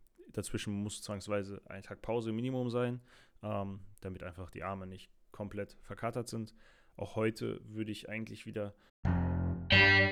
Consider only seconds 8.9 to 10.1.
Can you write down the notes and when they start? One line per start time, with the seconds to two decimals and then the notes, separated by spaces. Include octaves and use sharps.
9.05 F1 F2
9.72 G2 G3 D5 G5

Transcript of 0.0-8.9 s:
Dazwischen muss zwangsweise ein Tag Pause Minimum sein, ähm, damit einfach die Arme nicht komplett verkatert sind. Auch heute würde ich eigentlich wieder